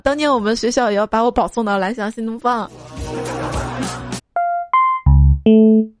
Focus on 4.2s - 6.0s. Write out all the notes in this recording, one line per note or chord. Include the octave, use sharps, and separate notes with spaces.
F5
C6
C#2
A3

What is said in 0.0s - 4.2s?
当年我们学校也要把我保送到蓝翔新东方。